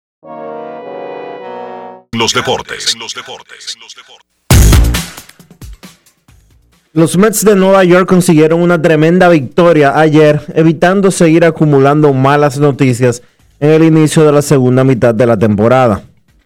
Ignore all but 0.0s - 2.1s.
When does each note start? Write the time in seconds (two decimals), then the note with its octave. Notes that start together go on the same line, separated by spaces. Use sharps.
0.24 F#2 D#3 A#3 C#5
0.53 B4
0.81 D#2 C#3 F#3 A#3
1.39 B2 F#3 A#3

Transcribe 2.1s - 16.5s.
En los deportes. Los Mets de Nueva York consiguieron una tremenda victoria ayer, evitando seguir acumulando malas noticias en el inicio de la segunda mitad de la temporada.